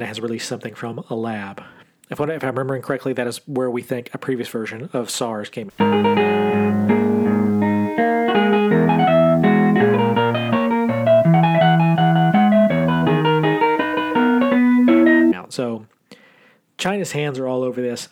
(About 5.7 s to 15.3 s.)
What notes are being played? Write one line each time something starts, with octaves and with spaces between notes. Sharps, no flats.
G#2 A#4
G#4
A#4
F#3 G#4
G#2
A#3 G#4
G#2
D#4
A#3
F#4
G#3 G#4
G#4
E2 A#4
G#5
F#5
E2 E5
G#3 F#4
F#4
A#2 G#4
B4
A#4
A#2 A#4
D#5
A#3 C#5
A#4
A#2 C#5
E5
E3
F#5
G#5
E5
E3 F#5
G#5
E3 F#5
F#5
G#3 F#5
E5
E2 C#5
B4
D#3 G#4
A#4
D#4 G#4
A#4
D#4 B4
B4
B3 A#4
C#5
B3 B4
E4 C#5
D#5